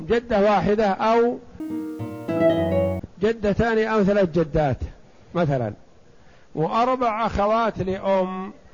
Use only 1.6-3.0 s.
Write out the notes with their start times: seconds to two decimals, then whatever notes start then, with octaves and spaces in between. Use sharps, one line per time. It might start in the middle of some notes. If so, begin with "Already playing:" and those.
Already playing: D#4
1.70 A#3
1.99 A#2
2.28 E3 E4
2.40 E5
2.49 D#5
2.57 F#2
2.71 C#5